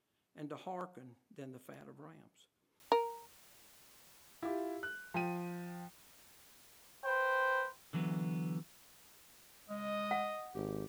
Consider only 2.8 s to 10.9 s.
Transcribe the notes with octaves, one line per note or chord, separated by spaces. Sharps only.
A#4
E4 F4 G4
F#6
F3 G5 D#7
B4 C5 G5
D3 E3 F#3 B3
G#3 D#5
F#5
G#1 G4